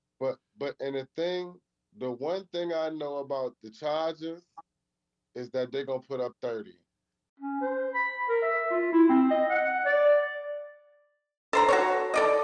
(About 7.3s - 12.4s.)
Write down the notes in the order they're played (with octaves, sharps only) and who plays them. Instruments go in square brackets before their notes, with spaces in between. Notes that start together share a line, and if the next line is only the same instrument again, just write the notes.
[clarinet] C#4
C5
B5
A#4
E5
F4
E4
C4
D#5
F#5
D5
[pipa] A4 C5 A#5
F#4 A4 C#5
A4 D5 D#5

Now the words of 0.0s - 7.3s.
But but and the thing, the one thing I know about the Chargers is that they're gonna put up 30.